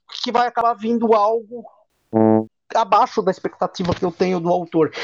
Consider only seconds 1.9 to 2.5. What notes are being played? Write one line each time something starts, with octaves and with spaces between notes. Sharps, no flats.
A2